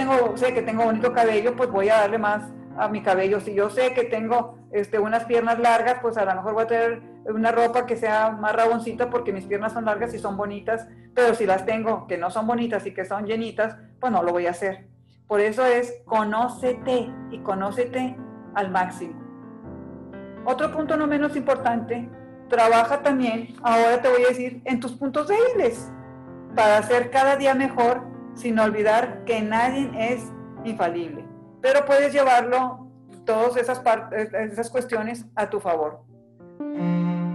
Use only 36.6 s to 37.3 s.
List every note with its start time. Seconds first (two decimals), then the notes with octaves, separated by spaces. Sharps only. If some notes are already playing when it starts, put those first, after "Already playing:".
Already playing: D4
36.76 F3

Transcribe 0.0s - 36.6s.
tengo, sé que tengo bonito cabello, pues voy a darle más a mi cabello. Si yo sé que tengo este, unas piernas largas, pues a lo mejor voy a tener una ropa que sea más raboncita porque mis piernas son largas y son bonitas, pero si las tengo que no son bonitas y que son llenitas, pues no lo voy a hacer. Por eso es conócete y conócete al máximo. Otro punto no menos importante, trabaja también, ahora te voy a decir, en tus puntos débiles para ser cada día mejor sin olvidar que nadie es infalible. Pero puedes llevarlo, todas esas, esas cuestiones, a tu favor,